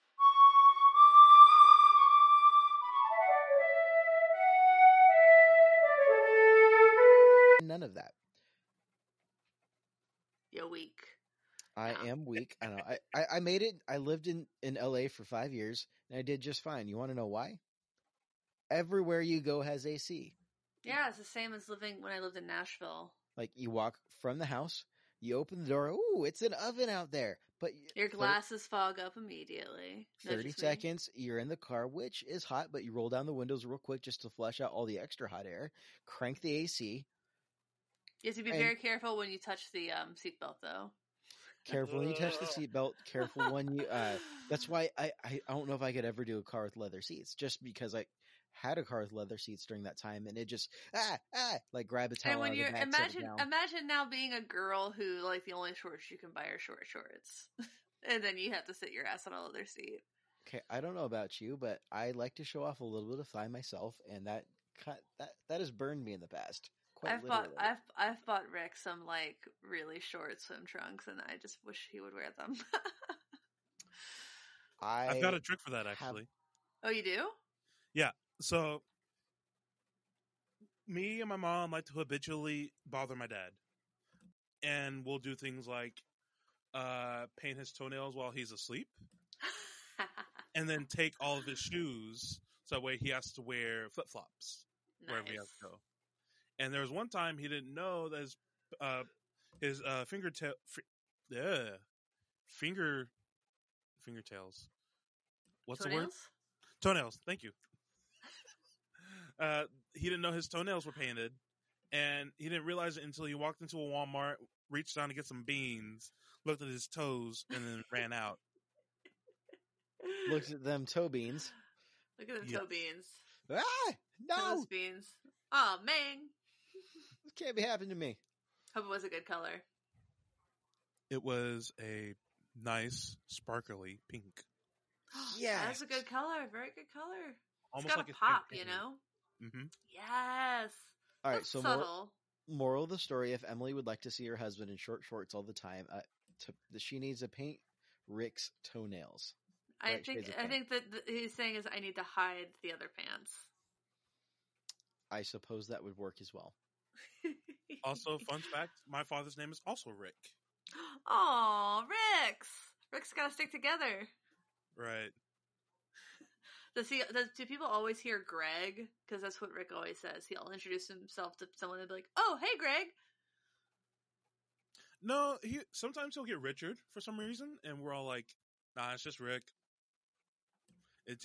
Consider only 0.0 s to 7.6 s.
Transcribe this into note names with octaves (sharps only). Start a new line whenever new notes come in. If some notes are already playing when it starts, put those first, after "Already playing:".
C#6
D6
C#6
D6
B5
C#6
A5
E5
F#5
D5
C#5
E5
F#5
E5
D5
C#5
A4
A4
B4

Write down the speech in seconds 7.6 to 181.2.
none of that. You weak. I am weak. I know. I, I, I made it. I lived in, in LA for five years and I did just fine. You want to know why? Everywhere you go has AC. Yeah, it's the same as living when I lived in Nashville. Like you walk from the house, you open the door. Ooh, it's an oven out there. But Your glasses fog up immediately. Thirty seconds, you're in the car, which is hot, but you roll down the windows real quick just to flush out all the extra hot air. Crank the AC. You have to be And- very careful when you touch the um, seatbelt, though. Careful when you touch the seatbelt. Careful when you. Uh, that's why I, I don't know if I could ever do a car with leather seats, just because I had a car with leather seats during that time, and it just ah ah like grab a towel and when you're of the back, set it imagine imagine now being a girl who like the only shorts you can buy are short shorts, and then you have to sit your ass on a leather seat. Okay, I don't know about you, but I like to show off a little bit of thigh myself, and that cut that that has burned me in the past. Quite I've bought. I've I've bought Rick some like really short swim trunks, and I just wish he would wear them. I I've got a trick for that have- actually. oh, you do? Yeah. So, me and my mom like to habitually bother my dad, and we'll do things like uh, paint his toenails while he's asleep, and then take all of his shoes so that way he has to wear flip flops wherever he has to go. And there was one time he didn't know that his uh, his uh, fingertail, fr- yeah, finger, fingertails. What's the word? Toenails? toenails. Thank you. Uh, he didn't know his toenails were painted, and he didn't realize it until he walked into a Walmart, reached down to get some beans, looked at his toes, and then ran out. looked at them toe beans. Look at them Yes. toe beans. Ah, no, those beans. Oh, man. This can't be happening to me. Hope it was a good color. It was a nice, sparkly pink, yeah, That's a good color. Very good color. almost it's got like a pop, you painted. know? hmm Yes. All right, That's so more, subtle. moral of the story: If Emily would like to see her husband in short shorts all the time, uh, to, she needs to paint Rick's toenails. I Right, think I think that th- he's saying is I need to hide the other pants. I suppose that would work as well. Also, fun fact: my father's name is also Rick. Oh, Rick's. Rick's got to stick together. Right. Does he? Does, do people always hear Greg? Because that's what Rick always says. He'll introduce himself to someone and be like, "Oh, hey, Greg." No, he sometimes he'll get Richard for some reason, and we're all like, "Nah, it's just Rick." It's